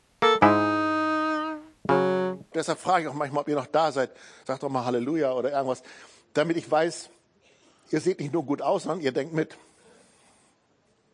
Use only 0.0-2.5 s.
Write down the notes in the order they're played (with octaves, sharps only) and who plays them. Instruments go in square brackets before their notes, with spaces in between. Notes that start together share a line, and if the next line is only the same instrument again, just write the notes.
[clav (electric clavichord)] A#3 [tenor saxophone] A4
[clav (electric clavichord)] G#2 G#3 E4 [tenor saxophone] D#4
[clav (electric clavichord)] C#3 [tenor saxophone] F#3